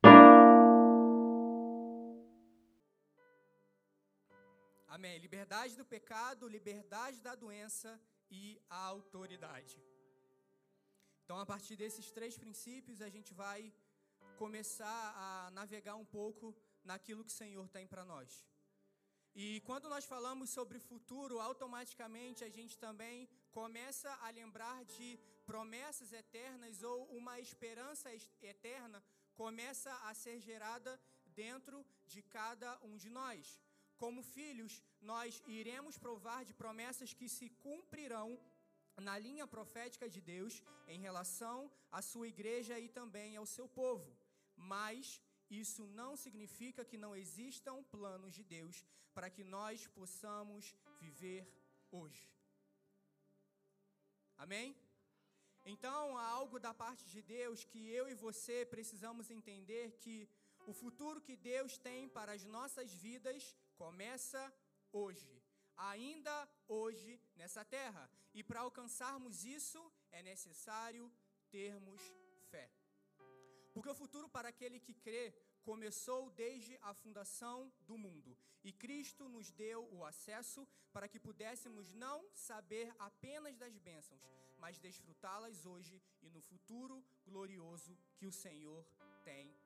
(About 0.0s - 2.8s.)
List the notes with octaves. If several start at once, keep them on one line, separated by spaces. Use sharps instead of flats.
A#3 D4 E4 A#4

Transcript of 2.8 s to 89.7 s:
Amém. Liberdade do pecado, liberdade da doença e a autoridade. Então, a partir desses três princípios, a gente vai começar a navegar um pouco naquilo que o Senhor tem para nós. E quando nós falamos sobre futuro, automaticamente a gente também começa a lembrar de promessas eternas ou uma esperança eterna começa a ser gerada dentro de cada um de nós. Como filhos, nós iremos provar de promessas que se cumprirão na linha profética de Deus em relação à sua igreja e também ao seu povo. Mas isso não significa que não existam planos de Deus para que nós possamos viver hoje. Amém? Então, há algo da parte de Deus que eu e você precisamos entender que o futuro que Deus tem para as nossas vidas começa hoje, ainda hoje nessa terra. E para alcançarmos isso é necessário termos. Porque o futuro para aquele que crê começou desde a fundação do mundo. E Cristo nos deu o acesso para que pudéssemos não saber apenas das bênçãos, mas desfrutá-las hoje e no futuro glorioso que o Senhor tem